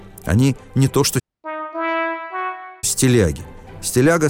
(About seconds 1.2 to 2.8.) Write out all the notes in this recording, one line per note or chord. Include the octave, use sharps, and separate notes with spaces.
D#4
E4
F#4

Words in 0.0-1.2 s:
они не то что